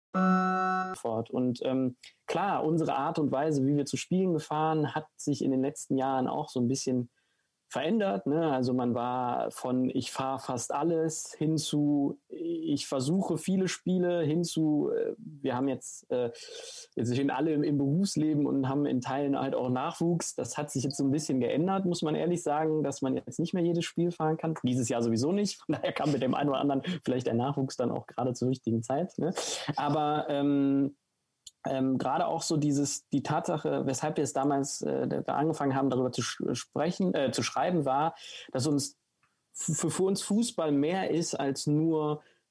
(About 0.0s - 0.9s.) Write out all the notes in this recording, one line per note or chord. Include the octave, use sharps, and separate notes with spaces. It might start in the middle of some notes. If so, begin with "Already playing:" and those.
F#3 F#4 E6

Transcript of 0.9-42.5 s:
fort. Und ähm, klar, unsere Art und Weise, wie wir zu Spielen gefahren, hat sich in den letzten Jahren auch so ein bisschen verändert. Ne? Also man war von ich fahre fast alles hin zu ich versuche viele Spiele hin zu äh, wir haben jetzt äh, jetzt sind alle im, im, Berufsleben und haben in Teilen halt auch Nachwuchs. Das hat sich jetzt so ein bisschen geändert, muss man ehrlich sagen, dass man jetzt nicht mehr jedes Spiel fahren kann. Dieses Jahr sowieso nicht. Von daher kam mit dem einen oder anderen vielleicht der Nachwuchs dann auch gerade zur richtigen Zeit. Ne? Aber ähm, ähm, gerade auch so dieses, die Tatsache, weshalb wir es damals äh, angefangen haben, darüber zu sprechen, äh, zu schreiben, war, dass uns für, für uns Fußball mehr ist als nur